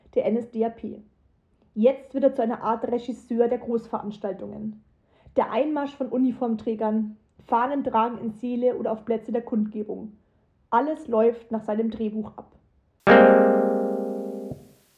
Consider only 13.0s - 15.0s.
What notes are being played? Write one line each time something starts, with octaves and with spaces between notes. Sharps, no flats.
G3 G#3 A#3 C4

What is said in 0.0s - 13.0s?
der NSDAP. Jetzt wird er zu einer Art Regisseur der Großveranstaltungen. Der Einmarsch von Uniformträgern, Fahnen tragen in Seele oder auf Plätze der Kundgebung. Alles läuft nach seinem Drehbuch ab.